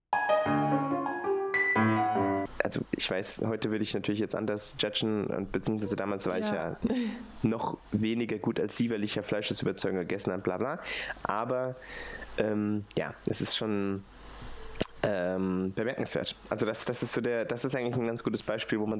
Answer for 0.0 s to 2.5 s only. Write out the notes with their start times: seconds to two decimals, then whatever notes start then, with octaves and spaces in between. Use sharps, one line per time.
0.13 G#5
0.29 D#5
0.46 D2
0.72 C#4
0.91 F4
1.06 G#5
1.24 G4
1.54 B6
1.76 A2
1.96 F#5
2.15 G2